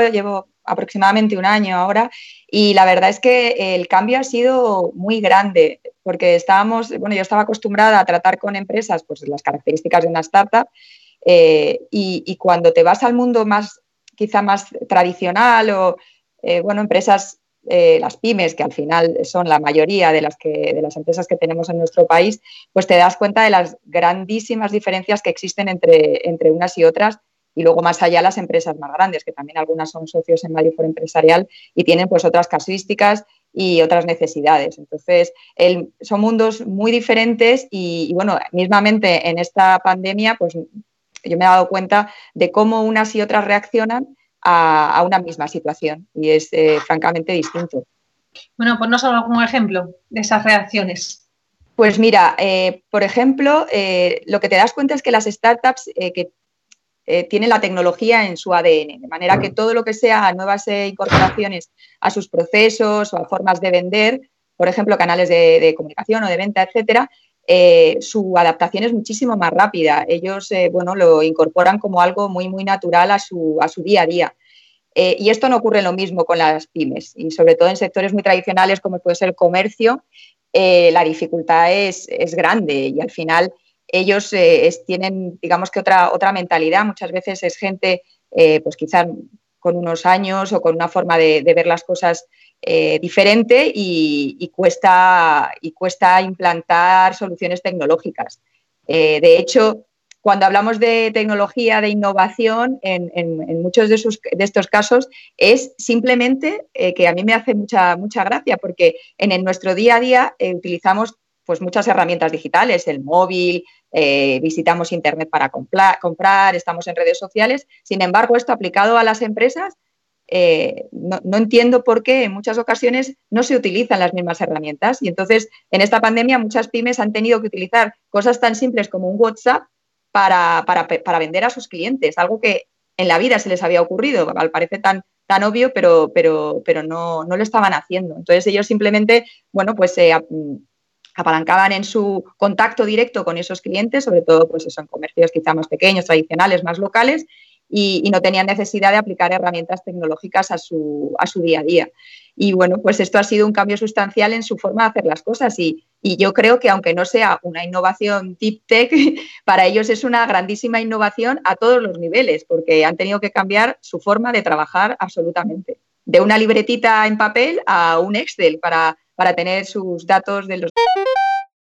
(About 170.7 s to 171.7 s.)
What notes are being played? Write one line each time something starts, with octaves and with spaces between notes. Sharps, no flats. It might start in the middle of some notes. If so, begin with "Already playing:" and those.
A#4
F#5
G4
C5
G5